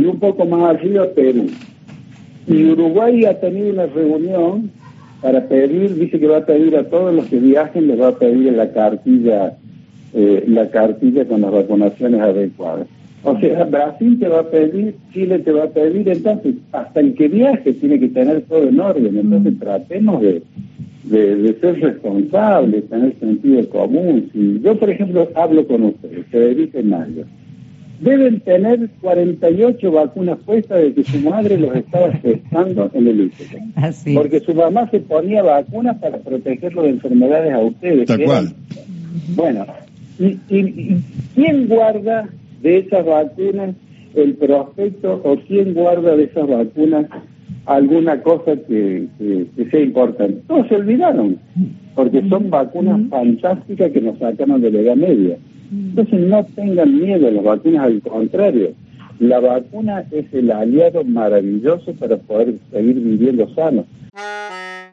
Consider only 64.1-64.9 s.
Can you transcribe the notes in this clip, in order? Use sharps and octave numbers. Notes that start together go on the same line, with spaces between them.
G#3
F#3